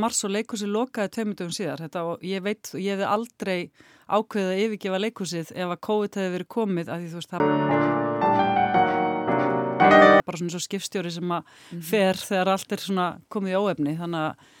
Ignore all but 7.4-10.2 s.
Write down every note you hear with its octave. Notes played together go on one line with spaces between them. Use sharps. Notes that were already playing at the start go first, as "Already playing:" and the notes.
Already playing: D3 F#3 A3 D4 A#5
A#2 A3 D4
A2 G3 D4 A5
G5
F#5
D#3 F#3 A#3 F#5
C3 F#3 A#3 D4
D#3 G3 D4 F#5
D#5
D5